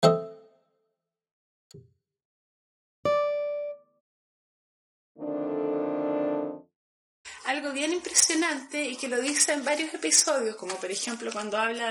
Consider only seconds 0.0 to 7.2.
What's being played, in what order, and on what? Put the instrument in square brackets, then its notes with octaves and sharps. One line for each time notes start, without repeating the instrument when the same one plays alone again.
[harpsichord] A3 C4 A4 D#5
[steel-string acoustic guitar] D5
[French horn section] F2 D3 D#3 A3 D4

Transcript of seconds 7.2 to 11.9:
algo bien impresionante y que lo dice en varios episodios, como por ejemplo cuando habla